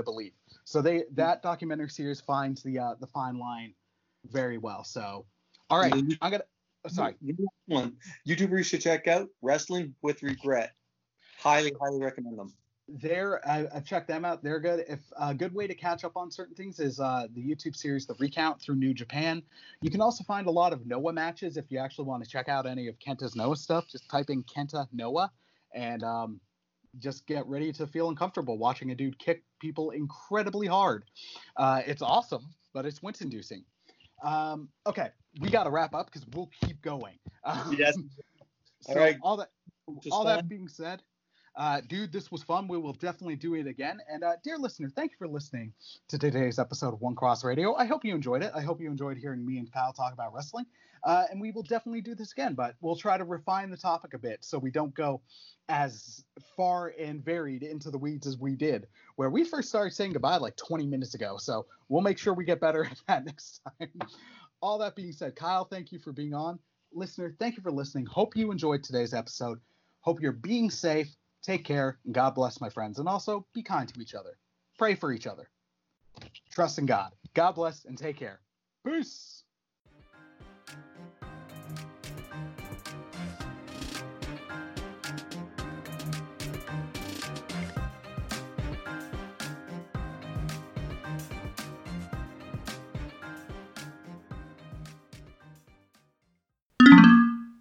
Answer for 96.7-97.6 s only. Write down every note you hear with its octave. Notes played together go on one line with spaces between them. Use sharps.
B3
C#4
F3
A3
A#3